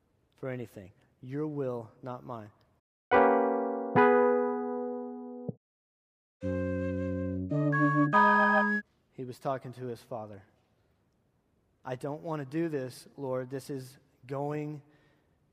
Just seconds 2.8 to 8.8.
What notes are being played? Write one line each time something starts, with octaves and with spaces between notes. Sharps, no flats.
A#3 C#4 G4 B4 F#5
B3 G#4 B4
F#2 C5
D3 D4 D#5
C#6 G#6
G#3 D#5 G5 A#5 B5 D#6 G#6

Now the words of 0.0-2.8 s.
for anything. Your will, not mine.